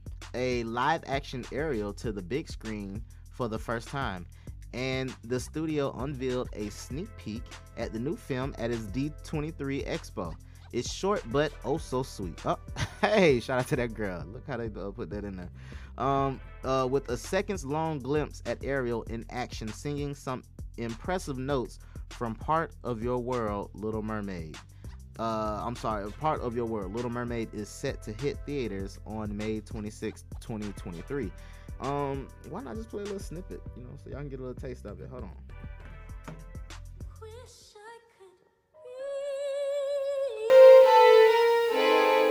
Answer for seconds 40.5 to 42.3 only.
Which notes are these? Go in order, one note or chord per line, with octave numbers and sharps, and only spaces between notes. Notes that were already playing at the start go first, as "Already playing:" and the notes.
Already playing: A#4 C5
A4 B4
A#4
C4 D#4 G#4 A4 B4